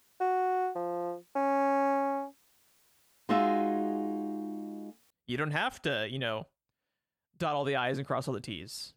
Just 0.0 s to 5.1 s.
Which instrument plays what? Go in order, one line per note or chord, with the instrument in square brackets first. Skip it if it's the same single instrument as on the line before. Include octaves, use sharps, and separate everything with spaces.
[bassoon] F#4
F3
C#4
[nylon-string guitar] G#3 D#4 F4 F#4 G#4 E5